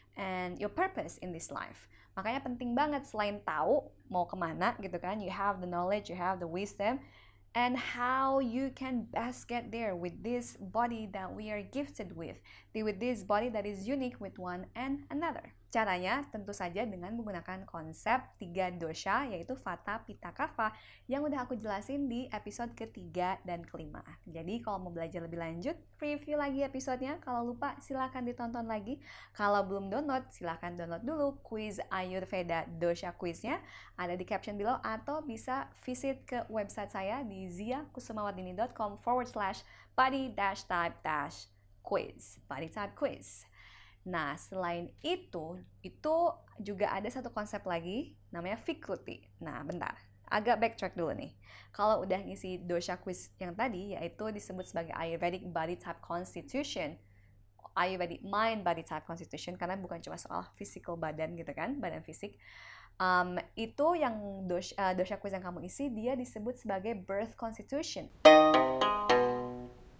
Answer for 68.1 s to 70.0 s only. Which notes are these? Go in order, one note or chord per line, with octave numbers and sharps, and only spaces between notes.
D#3 D#5
C3
G#3
B2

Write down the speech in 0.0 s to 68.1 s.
and your purpose in this life. Makanya penting banget selain tahu mau kemana gitu kan, you have the knowledge, you have the wisdom, and how you can best get there with this body that we are gifted with, with this body that is unique with one and another. Caranya tentu saja dengan menggunakan konsep tiga dosha yaitu Vata, Pitta, Kapha yang udah aku jelasin di episode ketiga dan kelima. Jadi kalau mau belajar lebih lanjut, review lagi episodenya. Kalau lupa silahkan ditonton lagi. Kalau belum download, silahkan download dulu quiz Ayurveda dosha quiznya ada di caption below atau bisa visit ke website saya di ziakusumawadini.com forward slash body dash type dash quiz body type quiz Nah, selain itu, itu juga ada satu konsep lagi namanya Vikruti. Nah, bentar. Agak backtrack dulu nih. Kalau udah ngisi dosha quiz yang tadi, yaitu disebut sebagai Ayurvedic Body Type Constitution. Ayurvedic Mind Body Type Constitution, karena bukan cuma soal physical badan gitu kan, badan fisik. Um, itu yang dosha, uh, dosha quiz yang kamu isi, dia disebut sebagai Birth Constitution,